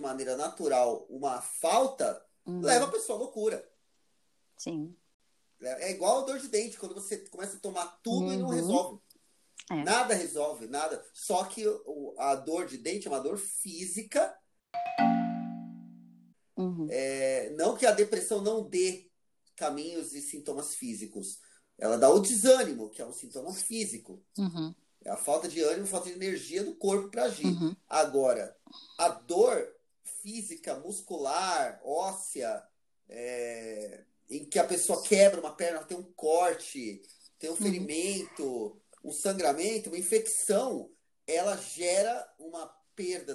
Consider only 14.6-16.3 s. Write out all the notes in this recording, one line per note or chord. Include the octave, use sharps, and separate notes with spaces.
F5
F#5
F3 A#3 C#4 F5 G5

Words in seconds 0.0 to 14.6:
maneira natural, uma falta, uhum. leva a pessoa à loucura. Sim. É, é igual a dor de dente, quando você começa a tomar tudo uhum. e não uhum. resolve. É. Nada resolve, nada. Só que a dor de dente é uma dor física.